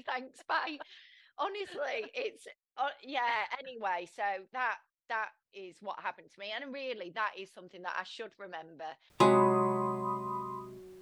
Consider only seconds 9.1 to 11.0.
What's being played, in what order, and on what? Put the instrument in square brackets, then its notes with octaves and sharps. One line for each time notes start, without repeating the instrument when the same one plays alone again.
[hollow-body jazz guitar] C3 G#3 G#5 [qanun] F#3 [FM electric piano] B5 C6 D#6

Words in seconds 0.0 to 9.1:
Thanks, bye. Honestly, it's uh, yeah. Anyway, so that that is what happened to me, and really, that is something that I should remember